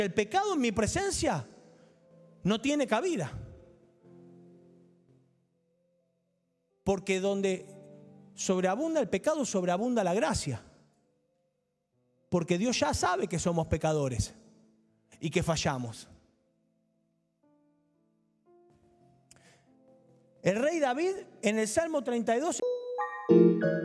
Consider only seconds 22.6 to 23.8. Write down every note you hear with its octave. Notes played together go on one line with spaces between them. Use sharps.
B4
G#5 C6 D6 A#6
F3 A3 E4 F4 G#4 A#4
E3 C#5 D#5 F#6 G#6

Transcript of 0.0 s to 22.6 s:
el pecado en mi presencia no tiene cabida. Porque donde sobreabunda el pecado, sobreabunda la gracia porque Dios ya sabe que somos pecadores y que fallamos. El rey David en el Salmo 32